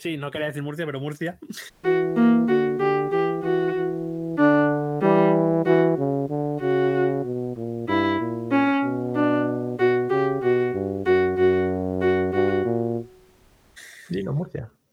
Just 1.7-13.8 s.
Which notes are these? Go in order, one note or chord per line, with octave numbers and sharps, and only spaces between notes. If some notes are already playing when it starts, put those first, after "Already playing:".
E3 F#4
A#3
D3 F#4
D3 G4
E3 G4
E3 F#4
E3
D3 D4
E3 G3
E3 F#4
C#3
D3
C#3 F#4
B2
A#2
G2 E4
A#2
C#4
B2
D4
B2 F#4
C#3 G4
B2 F#4
G2
F#2 F#4
F#2 F#4
F#4
G2 F#4
A#2